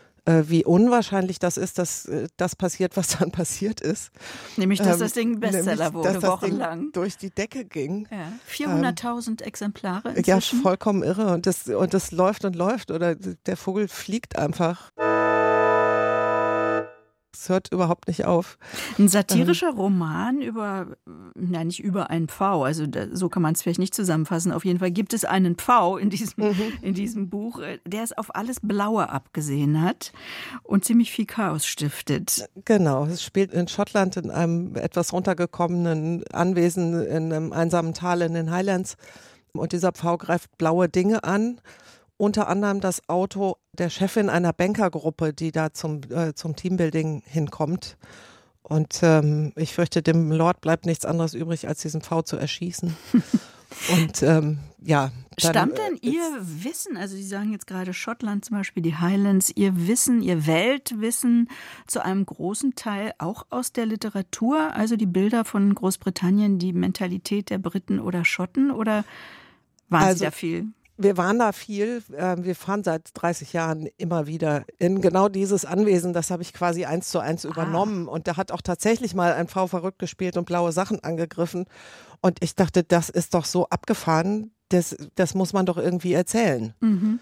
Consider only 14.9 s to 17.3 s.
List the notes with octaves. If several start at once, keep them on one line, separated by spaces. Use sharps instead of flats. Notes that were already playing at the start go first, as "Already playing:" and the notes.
A2 E4 A4 B4 D#5 A5